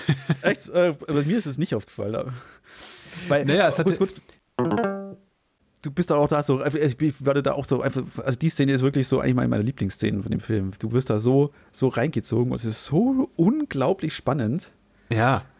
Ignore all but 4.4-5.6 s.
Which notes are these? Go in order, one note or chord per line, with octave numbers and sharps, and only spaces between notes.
B2
E3
G#2
A#3
G3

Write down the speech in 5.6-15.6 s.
du bist da auch da so, ich werde da auch so einfach, also die Szene ist wirklich so eigentlich meine, meine Lieblingsszenen von dem Film. Du wirst da so, so reingezogen und es ist so unglaublich spannend. Ja.